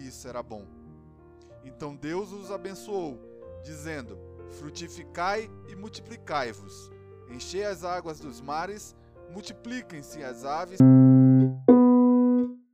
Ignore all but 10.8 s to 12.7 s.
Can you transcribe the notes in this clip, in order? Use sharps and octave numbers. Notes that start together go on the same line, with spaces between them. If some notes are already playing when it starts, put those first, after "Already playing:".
Already playing: C3
B3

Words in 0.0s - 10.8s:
isso era bom. Então Deus os abençoou, dizendo: Frutificai e multiplicai-vos, enchei as águas dos mares, multipliquem-se as aves